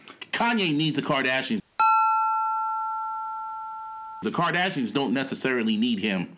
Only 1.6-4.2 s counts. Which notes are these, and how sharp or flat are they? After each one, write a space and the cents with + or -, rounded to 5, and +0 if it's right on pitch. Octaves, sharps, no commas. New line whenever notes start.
A5 +0 E6 +45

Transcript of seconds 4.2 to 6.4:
The Kardashians don't necessarily need him.